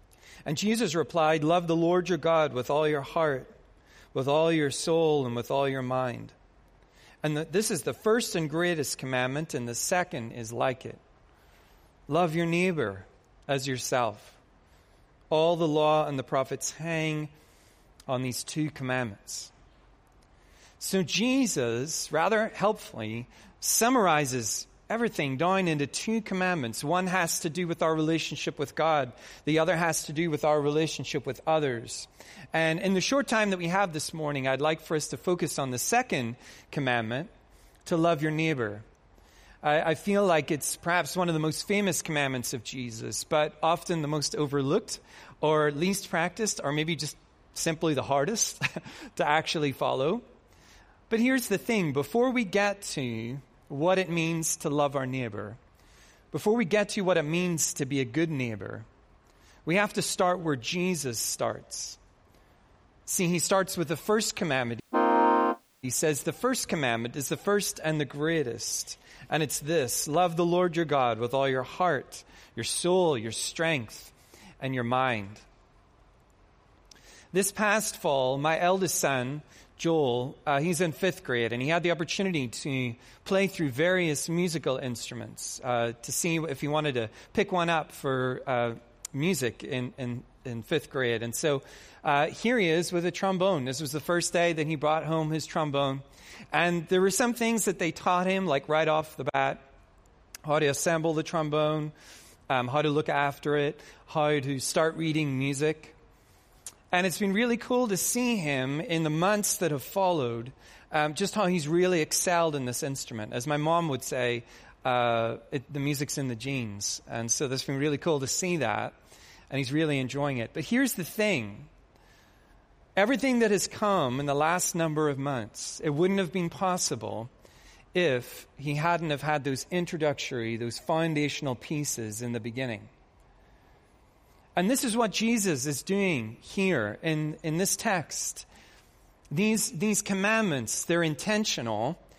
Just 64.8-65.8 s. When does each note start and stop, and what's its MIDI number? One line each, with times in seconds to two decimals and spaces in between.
64.93 65.51 58
64.93 65.51 60
64.93 65.51 63
64.93 65.51 65